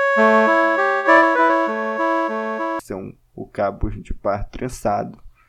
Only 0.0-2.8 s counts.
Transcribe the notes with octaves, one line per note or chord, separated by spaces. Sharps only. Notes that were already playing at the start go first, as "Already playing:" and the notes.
Already playing: C#5
A3
E4
G4
E4 D5
C#5
E4 B4
C#5
A3
E4
A3
E4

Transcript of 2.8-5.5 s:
são o cabo de par trançado,